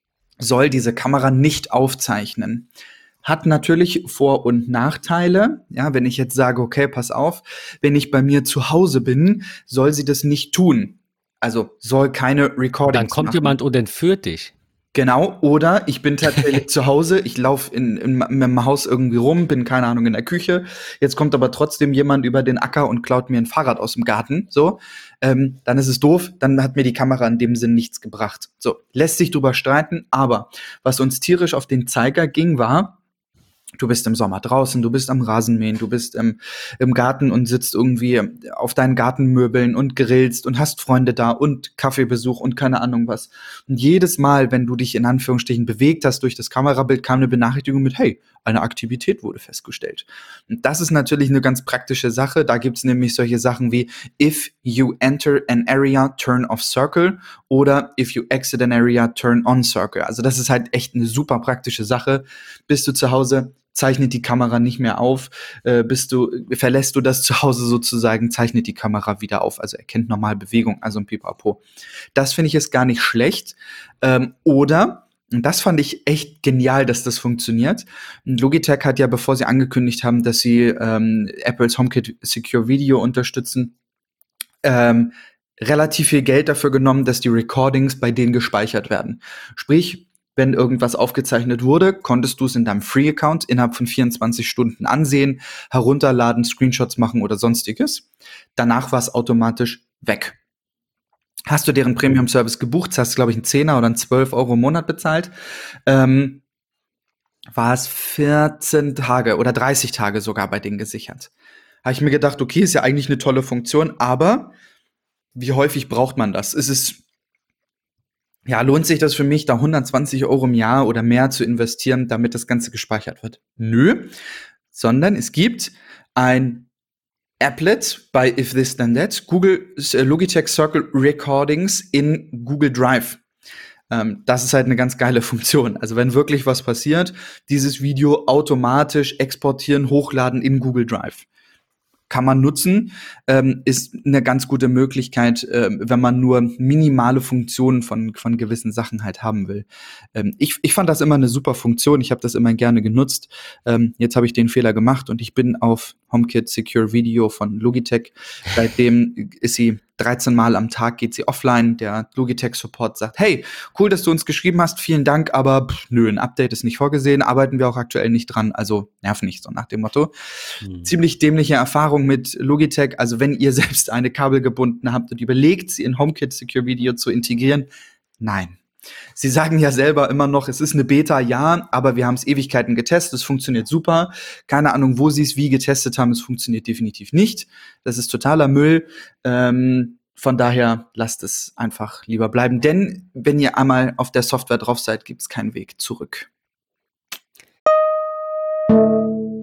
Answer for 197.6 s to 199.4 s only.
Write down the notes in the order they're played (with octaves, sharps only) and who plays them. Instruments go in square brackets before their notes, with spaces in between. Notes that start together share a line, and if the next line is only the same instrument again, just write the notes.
[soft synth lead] D#5
[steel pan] A3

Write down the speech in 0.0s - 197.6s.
soll diese Kamera nicht aufzeichnen hat natürlich Vor- und Nachteile. Ja, wenn ich jetzt sage, okay, pass auf, wenn ich bei mir zu Hause bin, soll sie das nicht tun. Also soll keine Recordings Dann kommt machen. jemand und entführt dich. Genau, oder ich bin tatsächlich zu Hause, ich laufe in, in, in meinem Haus irgendwie rum, bin keine Ahnung in der Küche. Jetzt kommt aber trotzdem jemand über den Acker und klaut mir ein Fahrrad aus dem Garten. So, ähm, dann ist es doof, dann hat mir die Kamera in dem Sinn nichts gebracht. So, lässt sich drüber streiten, aber was uns tierisch auf den Zeiger ging, war, Du bist im Sommer draußen, du bist am Rasenmähen, du bist im, im Garten und sitzt irgendwie auf deinen Gartenmöbeln und grillst und hast Freunde da und Kaffeebesuch und keine Ahnung was. Und jedes Mal, wenn du dich in Anführungsstrichen bewegt hast durch das Kamerabild, kam eine Benachrichtigung mit, hey, eine Aktivität wurde festgestellt. Und das ist natürlich eine ganz praktische Sache. Da gibt's nämlich solche Sachen wie if you enter an area, turn off circle oder if you exit an area, turn on circle. Also das ist halt echt eine super praktische Sache. Bist du zu Hause, zeichnet die Kamera nicht mehr auf. Äh, bist du, verlässt du das zu Hause sozusagen, zeichnet die Kamera wieder auf. Also erkennt normal Bewegung, also ein Pipapo. Das finde ich jetzt gar nicht schlecht. Ähm, oder und das fand ich echt genial, dass das funktioniert. Logitech hat ja, bevor sie angekündigt haben, dass sie ähm, Apples HomeKit Secure Video unterstützen, ähm, relativ viel Geld dafür genommen, dass die Recordings bei denen gespeichert werden. Sprich, wenn irgendwas aufgezeichnet wurde, konntest du es in deinem Free-Account innerhalb von 24 Stunden ansehen, herunterladen, Screenshots machen oder sonstiges. Danach war es automatisch weg. Hast du deren Premium-Service gebucht, hast, glaube ich, einen 10er oder einen 12 Euro im Monat bezahlt, ähm, war es 14 Tage oder 30 Tage sogar bei denen gesichert. Habe ich mir gedacht, okay, ist ja eigentlich eine tolle Funktion, aber wie häufig braucht man das? Es ist ja, lohnt sich das für mich, da 120 Euro im Jahr oder mehr zu investieren, damit das Ganze gespeichert wird? Nö, sondern es gibt ein Applet bei If This Then That, Google äh, Logitech Circle Recordings in Google Drive. Ähm, das ist halt eine ganz geile Funktion. Also wenn wirklich was passiert, dieses Video automatisch exportieren, hochladen in Google Drive kann man nutzen, ähm, ist eine ganz gute Möglichkeit, äh, wenn man nur minimale Funktionen von, von gewissen Sachen halt haben will. Ähm, ich, ich fand das immer eine super Funktion, ich habe das immer gerne genutzt. Ähm, jetzt habe ich den Fehler gemacht und ich bin auf HomeKit Secure Video von Logitech. Seitdem ist sie 13 Mal am Tag geht sie offline. Der Logitech Support sagt, hey, cool, dass du uns geschrieben hast, vielen Dank, aber pff, nö, ein Update ist nicht vorgesehen, arbeiten wir auch aktuell nicht dran, also nerv nicht, so nach dem Motto. Hm. Ziemlich dämliche Erfahrung mit Logitech, also wenn ihr selbst eine Kabel gebunden habt und überlegt, sie in HomeKit Secure Video zu integrieren, nein. Sie sagen ja selber immer noch, es ist eine Beta, ja, aber wir haben es Ewigkeiten getestet, es funktioniert super. Keine Ahnung, wo sie es wie getestet haben, es funktioniert definitiv nicht. Das ist totaler Müll. Ähm, von daher lasst es einfach lieber bleiben. Denn wenn ihr einmal auf der Software drauf seid, gibt es keinen Weg zurück.